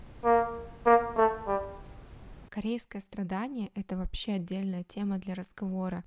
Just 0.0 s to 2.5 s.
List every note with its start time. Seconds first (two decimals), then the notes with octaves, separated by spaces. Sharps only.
0.24 A#3
0.86 A#3
1.16 A3
1.47 G3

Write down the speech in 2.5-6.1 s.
Корейское страдание— это вообще отдельная тема для разговора.